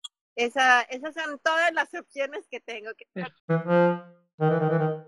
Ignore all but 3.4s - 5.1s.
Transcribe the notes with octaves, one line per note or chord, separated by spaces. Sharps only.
E3
F3
D#3
E3
D#3
E3
D#3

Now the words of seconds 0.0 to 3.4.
Esa, esas son todas las opciones que tengo, que